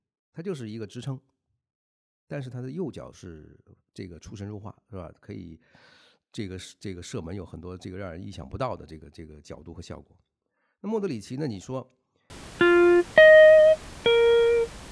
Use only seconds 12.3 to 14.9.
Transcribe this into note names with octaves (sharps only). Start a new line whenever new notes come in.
F4
D#5
A#4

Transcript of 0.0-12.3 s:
他就是一个支撑，但是他的右脚是这个出神入化，是吧？可以这个这个射门有很多这个让人意想不到的这个这个角度和效果。那莫德里奇呢？你说？